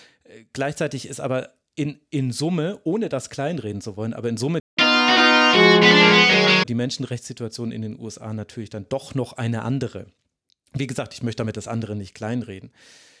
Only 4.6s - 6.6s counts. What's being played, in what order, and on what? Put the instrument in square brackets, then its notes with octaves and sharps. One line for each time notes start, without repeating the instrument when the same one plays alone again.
[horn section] B3 D#4 [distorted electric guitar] F4
[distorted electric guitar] F#4
[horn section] B3 D#4 [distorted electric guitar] F4
[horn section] F3 G#3 [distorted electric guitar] F#4
[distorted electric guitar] B3
D4
A#3
B3
[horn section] D#3 F#3 [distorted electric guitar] G#3
[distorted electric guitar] G#3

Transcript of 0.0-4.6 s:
Äh, gleichzeitig ist aber in, in Summe, ohne das kleinreden zu wollen, aber in Summe